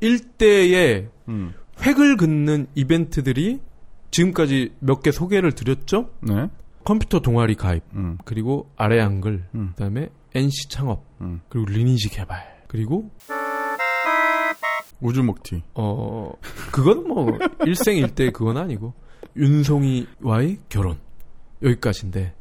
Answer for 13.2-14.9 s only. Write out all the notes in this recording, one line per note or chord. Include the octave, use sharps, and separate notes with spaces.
C#4 D4 A4 D5
C5 F5 A#5 E6
D#4 E4 E5 B5 C6 D#6
D#5 E5 A#5 C6 C#6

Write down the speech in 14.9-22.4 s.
우주 먹튀. 어 그건 뭐 일생 일대 그건 아니고 윤송이와의 결혼 여기까지인데